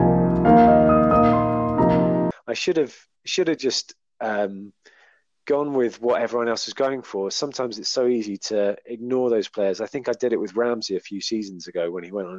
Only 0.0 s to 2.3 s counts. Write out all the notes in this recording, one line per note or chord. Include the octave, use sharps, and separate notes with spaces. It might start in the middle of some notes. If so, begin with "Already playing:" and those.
Already playing: C2 C3 F3 A#3 D#4 G#5
D#2 D#3 A#3 F5
D#5
D#6
A#2 A#3 D#4 D#6
C6
C3 F3 A#3 D#4 A#5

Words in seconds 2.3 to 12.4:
I should have should have just um, gone with what everyone else was going for. Sometimes it's so easy to ignore those players. I think I did it with Ramsey a few seasons ago when he went on